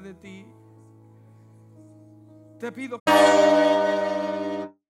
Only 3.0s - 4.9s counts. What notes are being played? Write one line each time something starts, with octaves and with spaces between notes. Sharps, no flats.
G2 D#4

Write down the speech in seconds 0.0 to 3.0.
de ti. Te pido